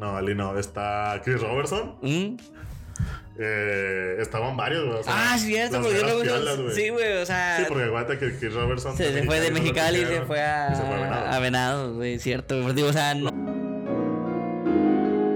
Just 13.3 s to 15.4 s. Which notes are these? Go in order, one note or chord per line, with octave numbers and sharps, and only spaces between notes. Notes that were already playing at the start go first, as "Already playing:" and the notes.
Already playing: F2 C#3 F3 G#3 F#5
D#5
A#2 F3 B3 D#4 C#5
F4
F2 D#3 G#3 D#4 F4
F#4
G#4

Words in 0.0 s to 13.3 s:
No, Ali no. Está Chris Robertson. Mm. Eh, estaban varios, güey. o sea, Ah, sí, cierto, porque yo piolas, luego. Sí, güey, o sea. Sí, porque acuérdate que Chris Robertson. se, se fue de Mexicali y se lo fue a, se fue a Venado. güey, cierto. Digo, o sea, Lo